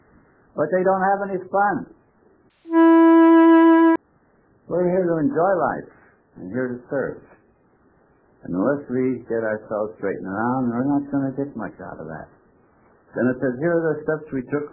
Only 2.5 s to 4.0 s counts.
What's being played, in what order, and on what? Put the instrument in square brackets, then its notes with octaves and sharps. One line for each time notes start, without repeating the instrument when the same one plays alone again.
[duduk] E4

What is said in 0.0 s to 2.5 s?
but they don't have any fun.